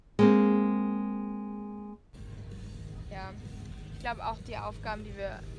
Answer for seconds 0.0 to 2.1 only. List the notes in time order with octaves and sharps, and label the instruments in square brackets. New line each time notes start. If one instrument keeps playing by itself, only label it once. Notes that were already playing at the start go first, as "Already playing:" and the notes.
[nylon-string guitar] G#3 A#3 C4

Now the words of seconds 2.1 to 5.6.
Ja, ich glaube auch die Aufgaben, die wir,